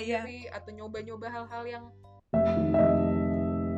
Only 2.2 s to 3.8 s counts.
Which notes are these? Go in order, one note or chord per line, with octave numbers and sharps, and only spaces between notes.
F1 E5
D#3
E5
F1 D#5